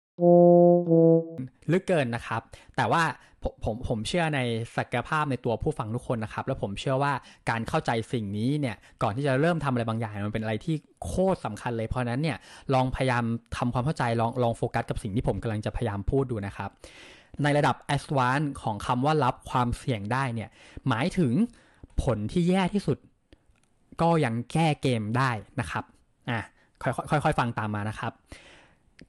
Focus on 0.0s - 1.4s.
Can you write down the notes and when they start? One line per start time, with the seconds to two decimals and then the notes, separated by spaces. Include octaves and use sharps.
0.21 F3
0.87 E3